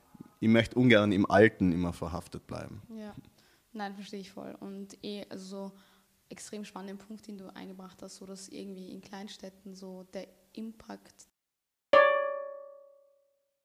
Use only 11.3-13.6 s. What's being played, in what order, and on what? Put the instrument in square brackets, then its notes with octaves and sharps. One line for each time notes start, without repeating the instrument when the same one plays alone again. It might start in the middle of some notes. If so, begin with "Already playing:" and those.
[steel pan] C#5 D5